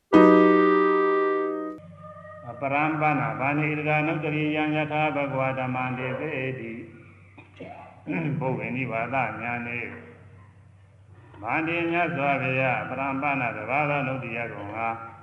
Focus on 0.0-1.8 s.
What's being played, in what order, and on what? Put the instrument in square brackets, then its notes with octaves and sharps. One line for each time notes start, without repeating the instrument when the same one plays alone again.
[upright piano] F#3 D#4 B4 [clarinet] G4